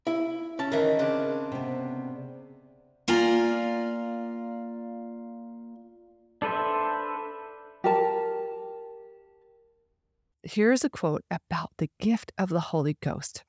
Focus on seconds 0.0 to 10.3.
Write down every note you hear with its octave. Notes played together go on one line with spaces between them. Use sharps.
E4
C#4 A5
D#3 E3 A#4 D#5 E5
C#3 C4 D4
C3 B3
A#3 F4 D5 G#5 A#5
D4 A4 B4 C5 E5
G4 A#4 A5